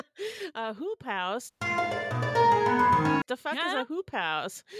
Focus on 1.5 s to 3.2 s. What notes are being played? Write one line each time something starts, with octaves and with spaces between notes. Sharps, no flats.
F4
F5
D5
B2
D5
A#4
G#4
B3
F2
D#3
C#4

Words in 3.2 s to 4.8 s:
The fuck is a hoop house?